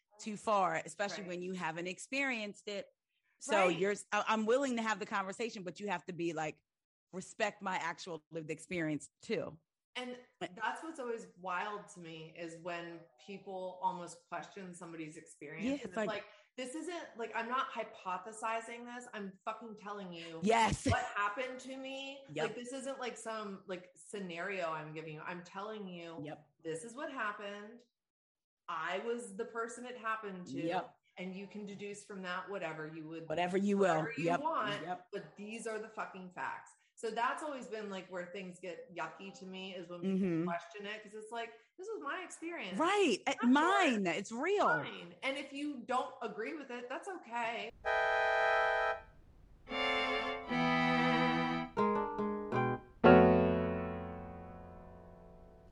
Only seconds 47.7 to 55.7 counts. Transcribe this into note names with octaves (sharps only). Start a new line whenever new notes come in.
A4 B4 D#5 E5 G5 G#5
C4 A4 C#5 D5 F5 F#5
E3 B3 E4 G5 B5
G#3 A#4
D4
G#3
B2 G#3 G5
F2 A3 B3 F#4 C#5 F6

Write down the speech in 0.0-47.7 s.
too far especially Right. when you haven't experienced it so Right. you're i'm willing to have the conversation but you have to be like respect my actual lived experience too And that's what's always wild to me is when people almost question somebody's experience. Yeah, it's it's like- like, this isn't like I'm not hypothesizing this. I'm fucking telling you yes what happened to me. Yep. Like this isn't like some like scenario I'm giving you. I'm telling you yep this is what happened. I was the person it happened to. Yep. And you can deduce from that whatever you would whatever you will whatever you yep want. yep but these are the fucking facts. So that's always been like where things get yucky to me is when people Mhm. question it because it's like this was my experience. right Of mine it's real. And if you don't agree with it, that's okay.